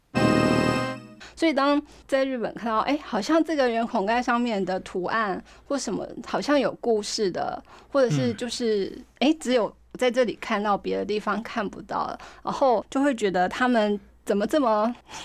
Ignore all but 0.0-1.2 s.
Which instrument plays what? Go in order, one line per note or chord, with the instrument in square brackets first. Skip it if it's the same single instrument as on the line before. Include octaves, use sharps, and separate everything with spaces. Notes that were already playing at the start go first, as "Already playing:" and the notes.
[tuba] D#1 [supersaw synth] B2 D#5 E7 [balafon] G#3 A3 D#4 [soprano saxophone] C4